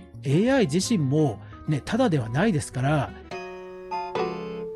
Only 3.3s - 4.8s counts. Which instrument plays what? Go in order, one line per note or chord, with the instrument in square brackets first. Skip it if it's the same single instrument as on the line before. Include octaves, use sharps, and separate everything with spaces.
[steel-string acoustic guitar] F#3 [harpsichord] D#5 D#6 [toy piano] F5
[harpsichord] F4 D#6 [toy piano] A5
[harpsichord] C#2 F3 D#6 [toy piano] F4 D6 [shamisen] F#4 B4 [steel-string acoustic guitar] A4